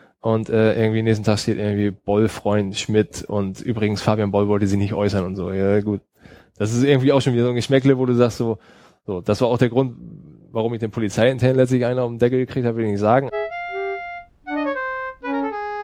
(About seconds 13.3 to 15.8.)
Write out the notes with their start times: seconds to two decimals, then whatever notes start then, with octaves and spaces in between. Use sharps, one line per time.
13.32 G#4 E5
13.51 F5
13.71 G4
14.46 D4 F#5
14.56 D#5
14.65 C#5
14.75 C5
15.23 C#4 B4
15.33 A#4
15.43 A4
15.51 G#4